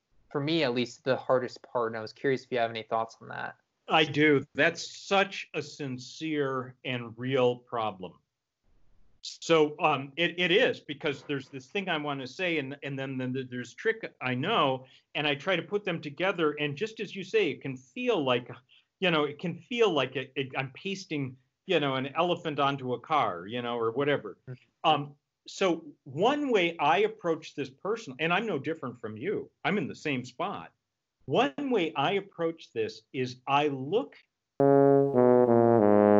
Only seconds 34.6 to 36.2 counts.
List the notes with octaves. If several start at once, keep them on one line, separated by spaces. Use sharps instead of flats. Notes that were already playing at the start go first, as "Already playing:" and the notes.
Already playing: C#3
B2
A#2
G#2